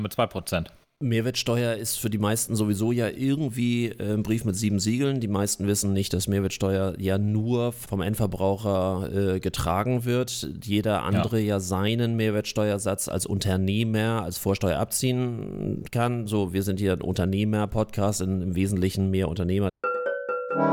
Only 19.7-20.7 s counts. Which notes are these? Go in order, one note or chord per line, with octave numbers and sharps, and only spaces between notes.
B4
B4
C#5
B4
D#3 G3 C#4 E4 B4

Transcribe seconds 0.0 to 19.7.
mit 2%. Mehrwertsteuer ist für die meisten sowieso ja irgendwie äh, ein Brief mit sieben Siegeln. Die meisten wissen nicht, dass Mehrwertsteuer ja nur vom Endverbraucher äh, getragen wird. Jeder andere ja. ja. seinen Mehrwertsteuersatz als Unternehmer, als Vorsteuer abziehen kann. So, wir sind hier ein Unternehmer-Podcast, im Wesentlichen mehr Unternehmer,